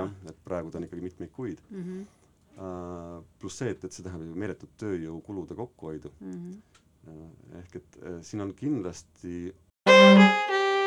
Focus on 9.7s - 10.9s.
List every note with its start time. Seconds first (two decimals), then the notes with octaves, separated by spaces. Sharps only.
9.86 G3 C5
10.18 G#4
10.50 G4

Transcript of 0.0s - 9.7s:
jah, et praegu ta on ikkagi mitmeid kuid mm. -hmm. Uh, pluss see, et, et see tähendab ju meeletut tööjõukulude kokkuhoidu mm. -hmm. Uh, ehk et uh, siin on kindlasti